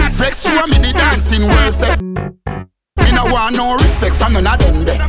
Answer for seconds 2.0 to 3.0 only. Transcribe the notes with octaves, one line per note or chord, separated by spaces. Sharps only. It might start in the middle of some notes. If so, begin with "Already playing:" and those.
Already playing: F#3
G1 F#2
G1 F#2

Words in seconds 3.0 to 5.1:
Me no want no respect from none of them there.